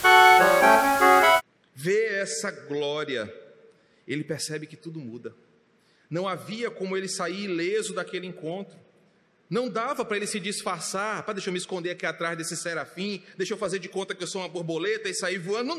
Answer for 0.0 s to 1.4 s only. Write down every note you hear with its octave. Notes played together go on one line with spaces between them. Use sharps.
F#4 A4 F#5 C#6 F#6
F3 G3 C#5
A3 C#4 G5
C#4
C#4 F#4 G#4
E5 F#5 B5